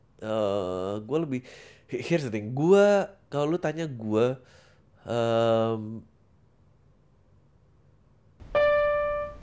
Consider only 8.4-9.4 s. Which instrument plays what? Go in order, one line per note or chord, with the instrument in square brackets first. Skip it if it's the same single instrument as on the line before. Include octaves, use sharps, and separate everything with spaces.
[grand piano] D5